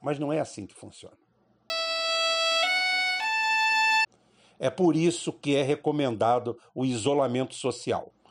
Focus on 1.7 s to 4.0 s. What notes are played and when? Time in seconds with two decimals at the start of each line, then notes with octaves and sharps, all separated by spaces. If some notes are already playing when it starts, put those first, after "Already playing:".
Already playing: E5
2.62 F#5
3.20 A5